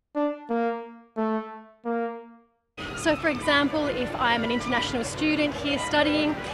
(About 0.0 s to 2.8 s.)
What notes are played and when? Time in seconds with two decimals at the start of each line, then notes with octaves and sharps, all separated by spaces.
0.16 D4
0.50 A#3
1.17 A3
1.86 A#3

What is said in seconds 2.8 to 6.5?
So, for example, if I'm an international student here studying,